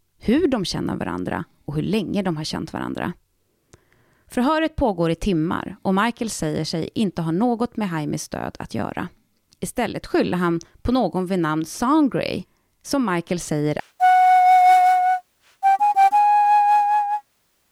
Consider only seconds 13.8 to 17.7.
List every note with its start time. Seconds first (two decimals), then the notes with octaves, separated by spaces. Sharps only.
14.01 F#5
15.63 G5
15.80 G#5
15.96 G5
16.12 G#5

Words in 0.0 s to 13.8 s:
hur de känner varandra och hur länge de har känt varandra. Förhöret pågår i timmar och Michael säger sig inte ha något med Jaimes död att göra. Istället skyller han på någon vid namn Sangray, som Michael säger